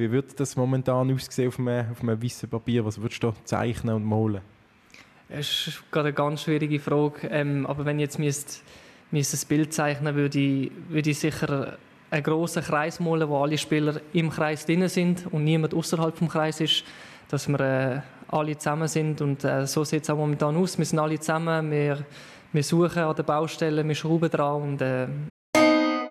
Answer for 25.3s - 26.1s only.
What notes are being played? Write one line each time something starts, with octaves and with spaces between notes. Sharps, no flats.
B3 C4 D#4 D#5